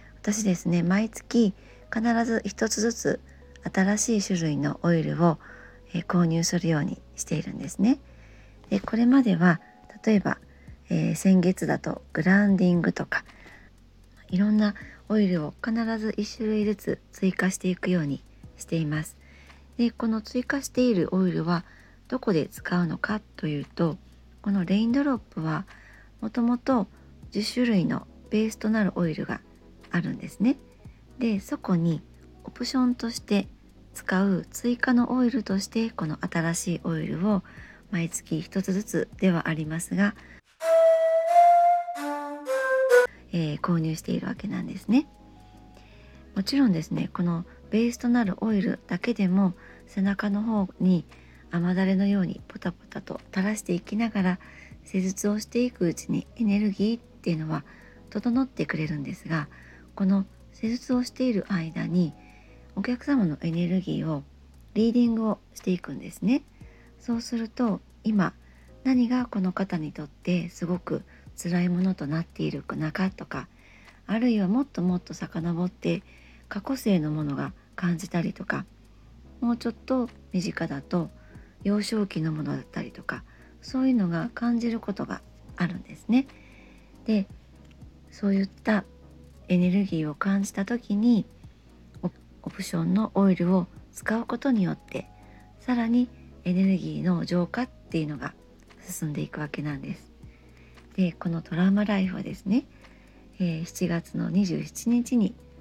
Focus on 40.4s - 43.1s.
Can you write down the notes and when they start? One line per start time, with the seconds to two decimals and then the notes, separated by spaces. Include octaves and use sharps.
40.62 E5
41.27 F5
41.97 D4
42.47 C5
42.89 B4